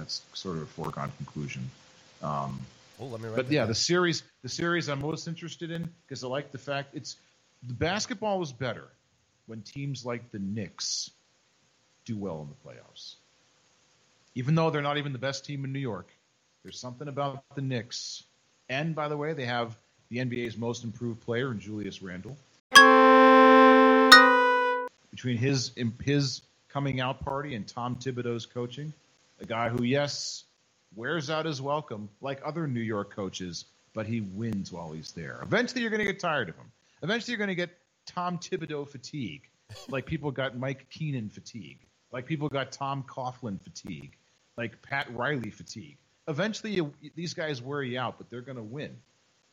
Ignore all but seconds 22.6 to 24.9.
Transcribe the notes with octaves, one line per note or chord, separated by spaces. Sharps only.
C4 A4 C#6 G#6
B4 D#6 F#6 A#6